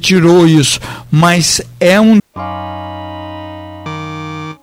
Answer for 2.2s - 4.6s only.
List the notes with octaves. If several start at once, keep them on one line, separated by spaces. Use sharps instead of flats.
F#2 C#4 D#4 F5 B5 C6 D6
D#3 D6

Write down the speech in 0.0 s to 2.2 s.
tirou isso, mas é um